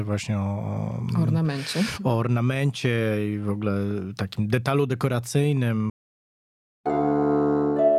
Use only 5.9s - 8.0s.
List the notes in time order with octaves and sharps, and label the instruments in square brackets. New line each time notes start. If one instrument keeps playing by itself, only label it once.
[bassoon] D2 [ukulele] F5 F#5
[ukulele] D5 E5